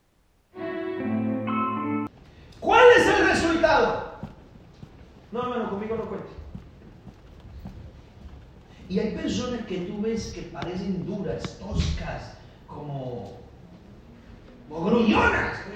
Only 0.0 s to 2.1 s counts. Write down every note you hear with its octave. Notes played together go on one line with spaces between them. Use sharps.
E4 F#4
A2 C4
F#4 C6 E6
D4 A4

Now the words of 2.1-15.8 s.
¿Cuál es el resultado? No, hermano, conmigo no cuente. Y hay personas que tú ves que parecen duras, toscas, como, grullonas.